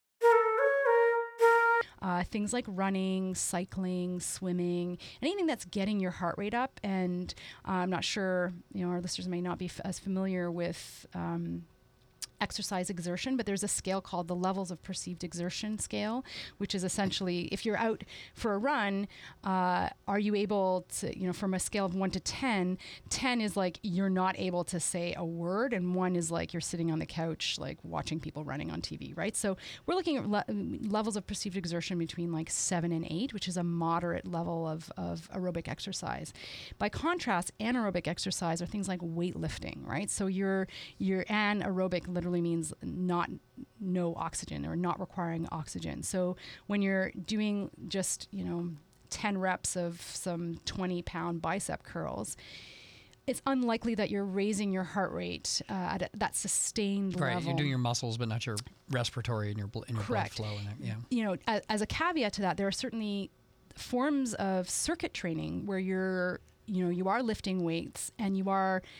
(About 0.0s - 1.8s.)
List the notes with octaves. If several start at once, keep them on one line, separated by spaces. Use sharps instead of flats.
A#4
A4
C#5
A#4
A#4